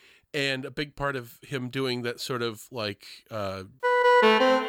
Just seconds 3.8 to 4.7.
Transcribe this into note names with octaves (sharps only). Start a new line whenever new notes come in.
B4
B4
A3
C4